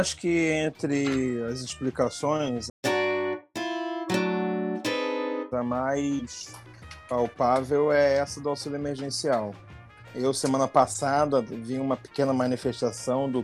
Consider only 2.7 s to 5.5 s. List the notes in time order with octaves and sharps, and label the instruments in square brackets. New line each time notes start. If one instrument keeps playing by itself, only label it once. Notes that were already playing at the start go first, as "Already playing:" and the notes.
[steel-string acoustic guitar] G2 D4 F#4 D5 A#5
E4 F4
F#3 A3 D4
C4 D4 D#4 G#4 A4 B4